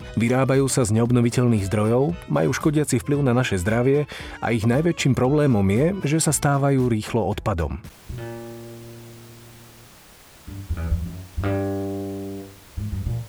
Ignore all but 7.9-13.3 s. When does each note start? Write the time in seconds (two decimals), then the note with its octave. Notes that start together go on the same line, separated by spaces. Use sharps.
8.09 B2
8.18 A#2
10.47 G2
10.70 F2
10.77 E2
10.91 F2
11.05 F#2
11.37 F#2
11.43 G2
12.77 G#2
12.92 G2
13.06 A#2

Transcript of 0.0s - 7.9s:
Vyrábajú sa z neobnoviteľných zdrojov, majú škodiaci vplyv na naše zdravie a ich najväčším problémom je, že sa stávajú rýchlo odpadom.